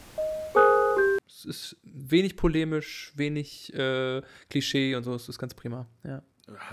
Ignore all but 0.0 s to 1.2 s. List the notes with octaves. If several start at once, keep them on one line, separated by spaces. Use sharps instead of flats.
D#5
G#4 A#4 C5 G#5 D#6 F#6
G4 G6